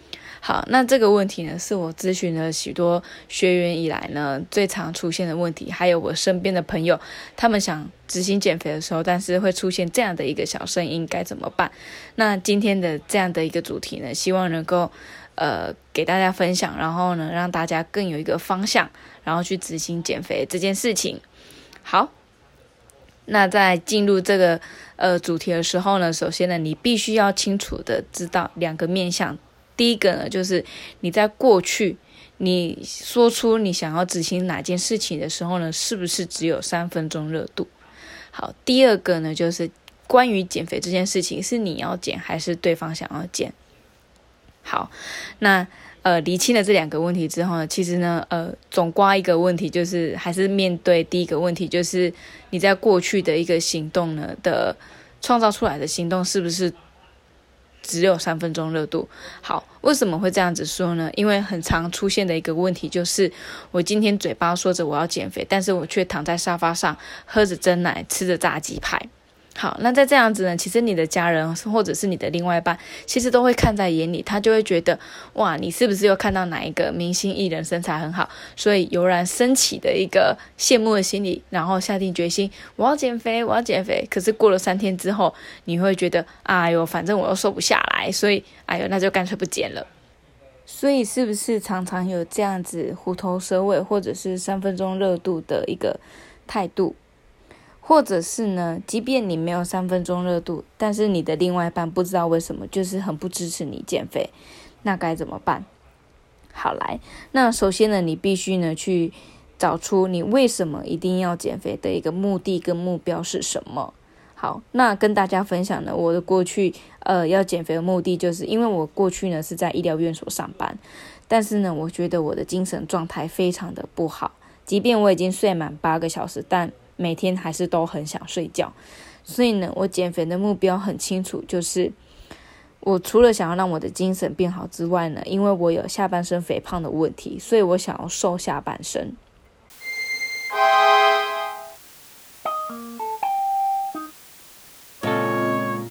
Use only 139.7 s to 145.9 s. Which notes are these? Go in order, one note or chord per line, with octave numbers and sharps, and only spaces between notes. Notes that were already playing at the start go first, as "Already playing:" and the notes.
C7
G#4 E5 G5 C6 D#6
D#5
A#3
A4
G5
D#4
C#2 A#2 C4 F4 A4 C#5 D#5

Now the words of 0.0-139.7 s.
好，那这个问题呢，是我咨询了许多学员以来呢，最常出现的问题。还有我身边的朋友，他们想执行减肥的时候，但是会出现这样的一个小声音，该怎么办？那今天的这样的一个主题呢，希望能够。呃，给大家分享，然后呢，让大家更有一个方向，然后去执行减肥这件事情。好，那在进入这个呃主题的时候呢，首先呢，你必须要清楚的知道两个面向。第一个呢，就是你在过去你说出你想要执行哪件事情的时候呢，是不是只有三分钟热度？好，第二个呢，就是关于减肥这件事情，是你要减还是对方想要减？好，那呃，厘清了这两个问题之后呢，其实呢，呃，总刮一个问题就是还是面对第一个问题，就是你在过去的一个行动呢的创造出来的行动是不是只有三分钟热度？好，为什么会这样子说呢？因为很常出现的一个问题就是，我今天嘴巴说着我要减肥，但是我却躺在沙发上喝着真奶，吃着炸鸡排。好，那在这样子呢，其实你的家人或者是你的另外一半，其实都会看在眼里，他就会觉得，哇，你是不是又看到哪一个明星艺人身材很好，所以油然升起的一个羡慕的心理，然后下定决心，我要减肥，我要减肥。可是过了三天之后，你会觉得，哎呦，反正我又瘦不下来，所以，哎呦，那就干脆不减了。所以是不是常常有这样子虎头蛇尾，或者是三分钟热度的一个态度？或者是呢，即便你没有三分钟热度，但是你的另外一半不知道为什么就是很不支持你减肥，那该怎么办？好来，那首先呢，你必须呢去找出你为什么一定要减肥的一个目的跟目标是什么。好，那跟大家分享呢，我的过去呃要减肥的目的，就是因为我过去呢是在医疗院所上班，但是呢，我觉得我的精神状态非常的不好，即便我已经睡满八个小时，但每天还是都很想睡觉，所以呢，我减肥的目标很清楚，就是我除了想要让我的精神变好之外呢，因为我有下半身肥胖的问题，所以我想要瘦下半身。